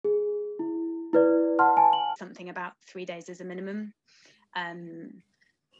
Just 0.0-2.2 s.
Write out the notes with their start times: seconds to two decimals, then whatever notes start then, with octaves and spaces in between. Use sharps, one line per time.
0.04 G#4
0.59 E4
1.13 E4 B4 D5
1.59 F#5 A5 C6 F6
1.77 G#5 A5
1.93 F#7